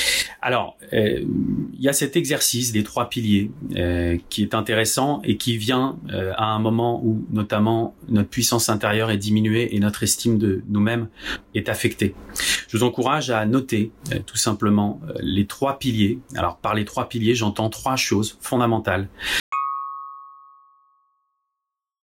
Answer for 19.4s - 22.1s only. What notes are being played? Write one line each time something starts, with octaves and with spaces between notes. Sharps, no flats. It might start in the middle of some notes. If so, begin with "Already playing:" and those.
C#6 D#6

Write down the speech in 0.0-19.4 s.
Alors, euh, il y a cet exercice des trois piliers euh, qui est intéressant et qui vient euh, à un moment où notamment notre puissance intérieure est diminuée et notre estime de nous-mêmes est affectée. Je vous encourage à noter tout simplement les trois piliers. Alors, par les trois piliers, j'entends trois choses fondamentales